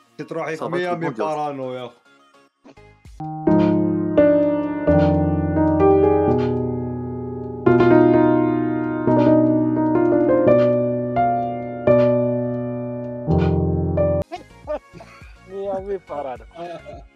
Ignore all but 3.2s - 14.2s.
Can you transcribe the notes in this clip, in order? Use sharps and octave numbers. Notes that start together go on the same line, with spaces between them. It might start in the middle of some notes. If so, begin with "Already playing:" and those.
Already playing: D#3
G#2 F3 D#4
D4
F2 D#3 D4
D#4
G4
G#4
B2
B2 F4
F4
D#4
D#4
B2 D#4
D4
D#4
D#4
F4
D4
C5
B2 D5
F5
B2 D5
F2 C3 D#3
D5